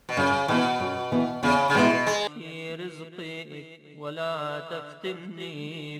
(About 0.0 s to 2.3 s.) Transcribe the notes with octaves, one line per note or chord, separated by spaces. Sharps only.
B2
F#2 C#3
B2 E3 B3
F#2
E3 B3
E2 C#3
C#3
B2 E3 G#3 B3 E4
G#3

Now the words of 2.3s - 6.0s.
في رزقي ولا تفتني